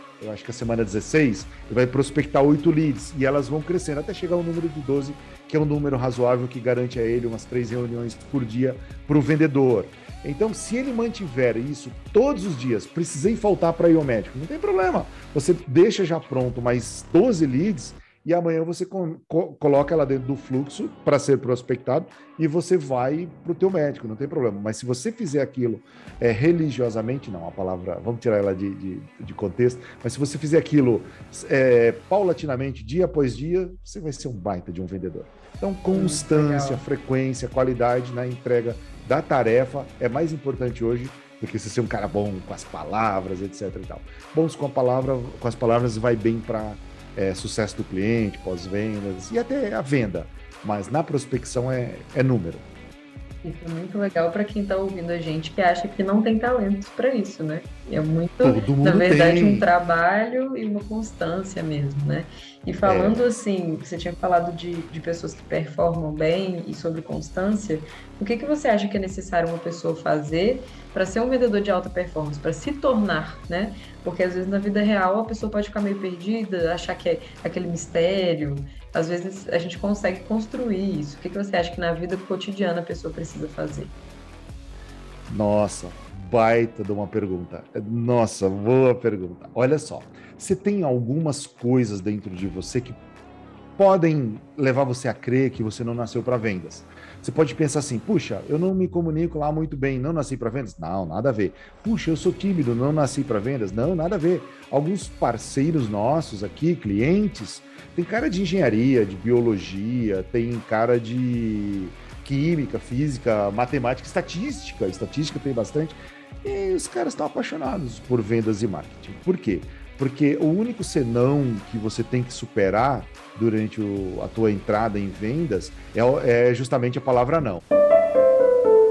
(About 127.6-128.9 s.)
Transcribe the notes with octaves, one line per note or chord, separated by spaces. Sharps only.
D5
E5
C5
B4
A4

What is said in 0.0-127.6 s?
eu acho que a semana 16, ele vai prospectar oito leads e elas vão crescendo até chegar ao número de 12 que é um número razoável que garante a ele umas três reuniões por dia para o vendedor. Então, se ele mantiver isso todos os dias, precisei faltar para ir ao médico, não tem problema. Você deixa já pronto mais 12 leads e amanhã você co coloca ela dentro do fluxo para ser prospectado e você vai para o teu médico, não tem problema. Mas se você fizer aquilo é, religiosamente, não, a palavra, vamos tirar ela de, de, de contexto, mas se você fizer aquilo é, paulatinamente, dia após dia, você vai ser um baita de um vendedor. Então, constância, hum, frequência, qualidade na entrega da tarefa é mais importante hoje do que você ser um cara bom com as palavras, etc e tal. Bons com a palavra, com as palavras vai bem para é, sucesso do cliente, pós-vendas e até a venda. Mas na prospecção é, é número. Isso é muito legal para quem está ouvindo a gente que acha que não tem talentos para isso, né? É muito, na verdade, tem. um trabalho e uma constância mesmo, né? E falando é. assim, você tinha falado de, de pessoas que performam bem e sobre constância, o que, que você acha que é necessário uma pessoa fazer para ser um vendedor de alta performance, para se tornar, né? Porque às vezes na vida real a pessoa pode ficar meio perdida, achar que é aquele mistério. Às vezes a gente consegue construir isso. O que, que você acha que na vida cotidiana a pessoa precisa fazer? Nossa, baita de uma pergunta. Nossa, boa pergunta. Olha só, você tem algumas coisas dentro de você que podem levar você a crer que você não nasceu para vendas. Você pode pensar assim: puxa, eu não me comunico lá muito bem, não nasci para vendas? Não, nada a ver. Puxa, eu sou tímido, não nasci para vendas? Não, nada a ver. Alguns parceiros nossos aqui, clientes, tem cara de engenharia, de biologia, tem cara de química, física, matemática, estatística. Estatística tem bastante. E os caras estão apaixonados por vendas e marketing. Por quê? Porque o único senão que você tem que superar durante o, a tua entrada em vendas é, é, justamente a palavra não.